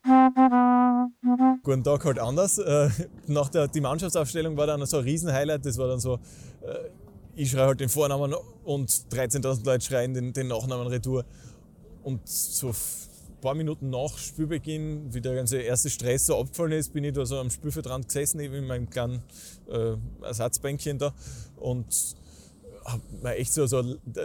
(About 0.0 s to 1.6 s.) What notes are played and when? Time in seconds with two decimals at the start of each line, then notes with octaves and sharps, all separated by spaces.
0.06 C4
0.36 C4
0.50 B3
1.23 B3
1.38 C4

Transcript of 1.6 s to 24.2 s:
Guten Tag halt anders. Äh, nach der die Mannschaftsaufstellung war dann so ein Riesenhighlight. Das war dann so, äh, ich schreie halt den Vornamen und 13.000 Leute schreien den, den Nachnamen Retour. Und so ein paar Minuten nach Spielbeginn, wie der ganze erste Stress so abgefallen ist, bin ich da so am Spielfeldrand gesessen, eben in meinem kleinen äh, Ersatzbänkchen da und habe mir echt so, so äh,